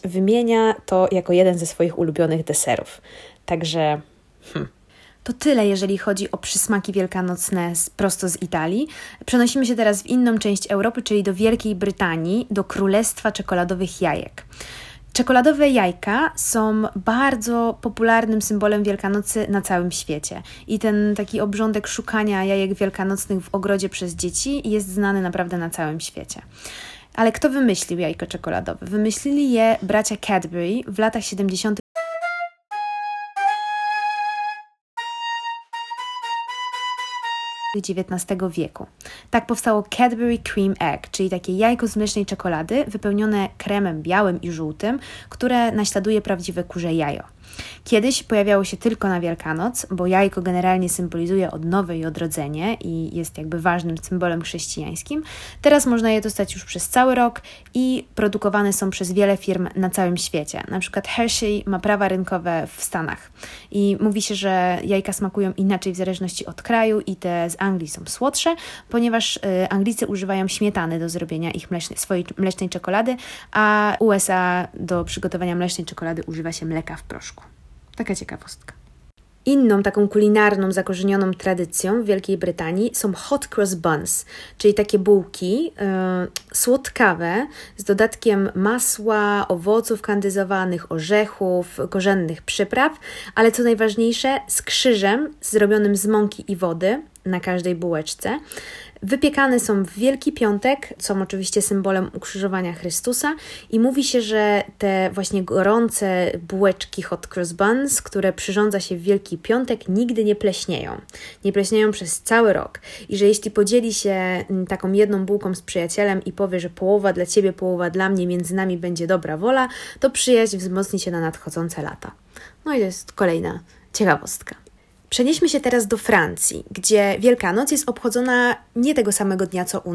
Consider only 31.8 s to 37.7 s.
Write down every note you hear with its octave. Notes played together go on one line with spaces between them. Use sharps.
E5
F5
G#5
G5
G#5
A#5
A#5
B5
A#5
B5
B5
B5
A#5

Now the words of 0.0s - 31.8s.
wymienia to jako jeden ze swoich ulubionych deserów. Także. Hmm. To tyle, jeżeli chodzi o przysmaki wielkanocne z, prosto z Italii. Przenosimy się teraz w inną część Europy, czyli do Wielkiej Brytanii, do Królestwa Czekoladowych Jajek. Czekoladowe jajka są bardzo popularnym symbolem Wielkanocy na całym świecie. I ten taki obrządek szukania jajek wielkanocnych w ogrodzie przez dzieci jest znany naprawdę na całym świecie. Ale kto wymyślił jajko czekoladowe? Wymyślili je bracia Cadbury w latach 70.